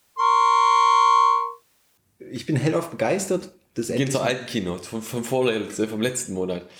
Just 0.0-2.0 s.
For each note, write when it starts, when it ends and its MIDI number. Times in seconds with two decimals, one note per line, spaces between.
0.18 1.50 70
0.18 1.50 84
0.18 1.50 85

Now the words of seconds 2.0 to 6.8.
ich bin hellauf begeistert. Das Gehen zur alten Keynote vom, vom vorletzten, vom letzten Monat